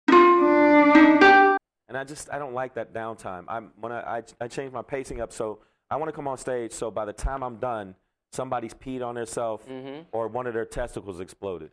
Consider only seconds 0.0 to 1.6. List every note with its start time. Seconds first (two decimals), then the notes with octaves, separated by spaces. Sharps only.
0.08 D#4
0.12 F4
0.40 D4
0.95 D#4
1.21 G4